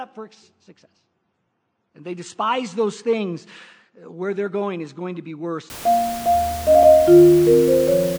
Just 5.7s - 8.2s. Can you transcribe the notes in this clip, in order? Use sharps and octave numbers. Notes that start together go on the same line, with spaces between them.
A#3 F5
D#2 F5
C#4 D#5
F5
D#5
D#3 F4
C4 A#4
C5
F3 C#5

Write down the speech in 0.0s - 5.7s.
up for success. And they despised those things where they're going is going to be worse,